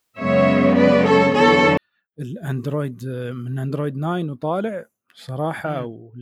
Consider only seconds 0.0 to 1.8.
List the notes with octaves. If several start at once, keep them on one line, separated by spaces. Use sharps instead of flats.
F#2 C#3 G#3 B3 C#5 E5
B4 D5
A4 C#5
E2 D3 F#3 A4 C#5